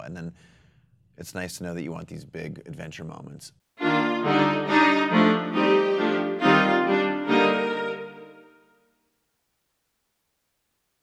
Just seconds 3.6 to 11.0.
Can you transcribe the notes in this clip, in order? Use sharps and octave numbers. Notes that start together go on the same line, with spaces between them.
D#3 A#3 D4 F4
D3 G3 D4 D#4
G3 D4 D#4
F3 A3 D4
G3 C4 D#4 G4
F3 A3 D4
D#3 G3 C4 D#4 F4
G3 D4
D3 G3 A#3 D#4 A#4